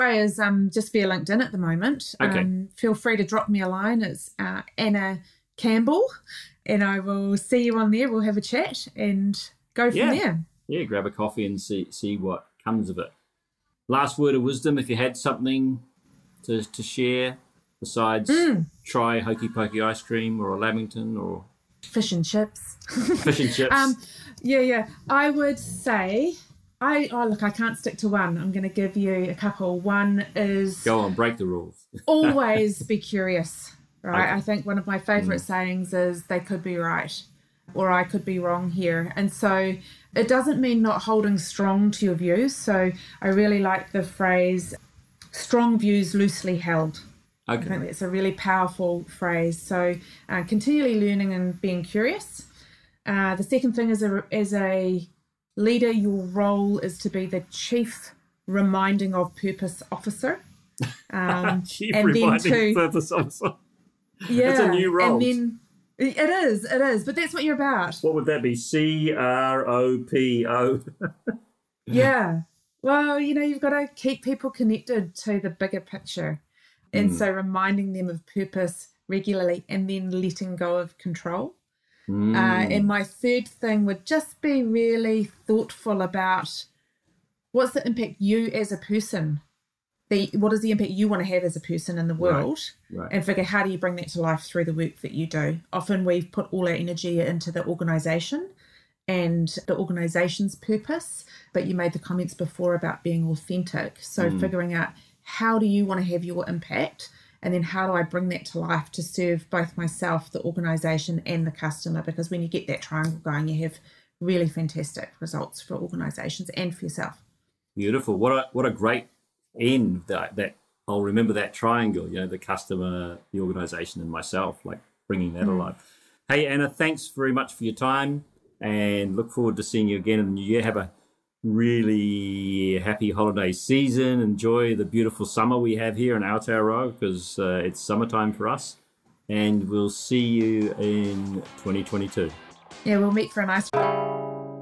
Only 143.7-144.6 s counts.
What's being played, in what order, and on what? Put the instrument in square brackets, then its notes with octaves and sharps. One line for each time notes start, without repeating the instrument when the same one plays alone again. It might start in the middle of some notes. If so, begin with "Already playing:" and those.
[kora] C#3
E4
G3
C#4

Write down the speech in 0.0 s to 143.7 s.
way is um, just via LinkedIn at the moment. Okay. Um, feel free to drop me a line. It's uh, Anna Campbell, and I will see you on there. We'll have a chat and go from Yeah. there. yeah, grab a coffee and see see what comes of it. Last word of wisdom: if you had something to to share besides Hmm. try hokey pokey ice cream or a Lamington or Fish and chips. fish and chips. Um, yeah, yeah. I would say, I oh look, I can't stick to one. I'm going to give you a couple. One is Go on, break the rules. always be curious, right? Okay. I think one of my favorite sayings is they could be right or I could be wrong here. And so it doesn't mean not holding strong to your views. So I really like the phrase strong views loosely held. I Okay. think that's a really powerful phrase. So, uh, continually learning and being curious. Uh, the second thing is a, as a leader, your role is to be the chief reminding of purpose officer. Um, Chief and then to- purpose officer. yeah, it's a new role. And then it is, it is, but that's what you're about. What would that be? C R O P O. Yeah. Well, you know, you've got to keep people connected to the bigger picture. And mm. so reminding them of purpose regularly and then letting go of control. Uh, mm. and my third thing would just be really thoughtful about what's the impact you as a person, the, what is the impact you want to have as a person in the world, Right. and figure how do you bring that to life through the work that you do. Often we've put all our energy into the organisation and the organization's purpose. But you made the comments before about being authentic. So mm. figuring out how do you want to have your impact? And then how do I bring that to life to serve both myself, the organization, and the customer? Because when you get that triangle going, you have really fantastic results for organizations and for yourself. Beautiful. What a what a great end that that I'll remember that triangle. You know, the customer, the organisation, and myself. Like bringing that mm. alive. Hey Anna, thanks very much for your time, and look forward to seeing you again in the new year. Have a really happy holiday season. Enjoy the beautiful summer we have here in Aotearoa because uh, it's summertime for us. And we'll see you in 2022. Yeah, we'll meet for an ice